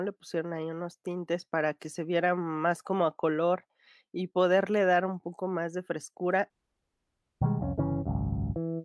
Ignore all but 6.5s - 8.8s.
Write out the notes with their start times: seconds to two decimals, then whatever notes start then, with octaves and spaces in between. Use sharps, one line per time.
7.41 B2 D#3 G3 G#3
7.60 C2 F2 C4 C#4
7.78 G1 C#3 E3 C#4
8.05 G#1 C#2 F#2
8.56 E3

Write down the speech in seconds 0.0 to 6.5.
Le pusieron ahí unos tintes para que se viera más como a color y poderle dar un poco más de frescura.